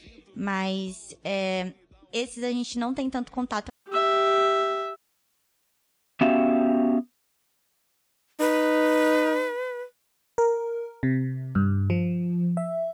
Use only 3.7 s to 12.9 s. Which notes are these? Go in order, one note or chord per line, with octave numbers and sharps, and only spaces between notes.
G4 E5
B3 C#4 F#4 G4 E5 F5
D#4 B4
A#4
C3
G2
F3
E5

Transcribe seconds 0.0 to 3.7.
Mas é, esses a gente não tem tanto contato.